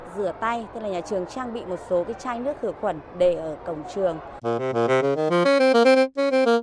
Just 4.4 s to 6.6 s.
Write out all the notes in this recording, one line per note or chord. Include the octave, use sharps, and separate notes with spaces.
A#2
C3
A#2
C3
C#3
D#3
F3
C#4
C4
A#3
C4
C4
C#4
C4
A#3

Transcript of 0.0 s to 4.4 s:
rửa tay, tức là nhà trường trang bị một số cái chai nước khử khuẩn để ở cổng trường